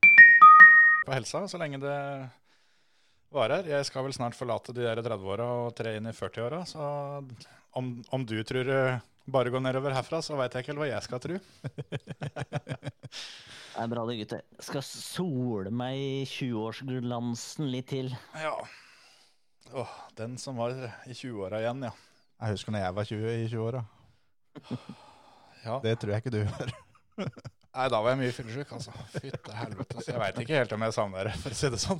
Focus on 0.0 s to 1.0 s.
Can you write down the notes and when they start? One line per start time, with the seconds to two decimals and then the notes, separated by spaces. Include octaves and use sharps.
0.03 D7
0.18 A#6
0.42 D#6
0.60 A#6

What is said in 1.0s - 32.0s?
på helsa så lenge det varer. Jeg skal vel snart forlate de der 30-åra og tre inn i 40-åra. Så om, om du tror det bare går nedover herfra, så veit jeg ikke helt hva jeg skal tro. Det er bra det, gutter. Skal sole meg i 20-årsglansen litt til. Ja. Åh, den som var i 20-åra igjen, ja. Jeg husker når jeg var 20 i 20-åra. ja. Det tror jeg ikke du gjør. Nei, da var jeg mye fyllesyk, altså. Fytte helvete. Så jeg veit ikke helt om jeg savner det. For å si det sånn,